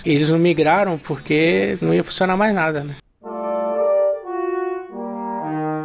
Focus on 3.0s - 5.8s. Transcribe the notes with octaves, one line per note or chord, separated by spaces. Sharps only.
G3 A3 E4 F4 A4 D5
G4 A4 A#4 D5
F4 F#4
G3 A#3
D#3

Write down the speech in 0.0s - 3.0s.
E eles não migraram porque não ia funcionar mais nada, né?